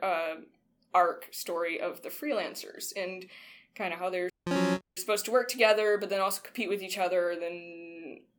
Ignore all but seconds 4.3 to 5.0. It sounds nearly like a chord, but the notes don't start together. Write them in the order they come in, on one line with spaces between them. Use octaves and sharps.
F3 C#4 F#3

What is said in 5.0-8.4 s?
supposed to work together but then also compete with each other and then